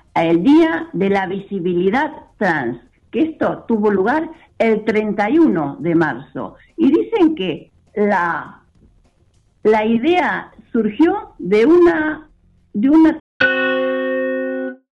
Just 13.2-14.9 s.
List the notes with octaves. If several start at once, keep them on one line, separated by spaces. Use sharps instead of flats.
C4 F#4 C5 F#6